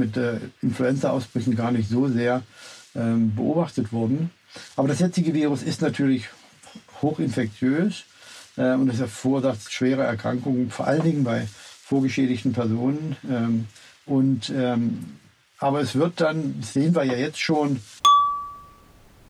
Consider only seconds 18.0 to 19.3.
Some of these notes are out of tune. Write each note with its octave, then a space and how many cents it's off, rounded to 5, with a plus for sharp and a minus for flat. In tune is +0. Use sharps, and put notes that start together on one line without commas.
D6 -35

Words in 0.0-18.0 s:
mit äh, Influenza-Ausbrüchen gar nicht so sehr ähm, beobachtet worden. Aber das jetzige Virus ist natürlich hochinfektiös äh, und es verursacht schwere Erkrankungen, vor allen Dingen bei vorgeschädigten Personen. Ähm, und ähm, aber es wird dann, sehen wir ja jetzt schon,